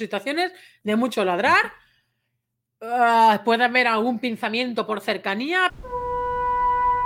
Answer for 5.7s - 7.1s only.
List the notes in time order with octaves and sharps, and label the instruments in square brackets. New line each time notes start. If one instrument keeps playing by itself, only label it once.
[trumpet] B4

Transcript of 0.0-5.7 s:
situaciones de mucho ladrar. Ah, puede haber algún pinzamiento por cercanía,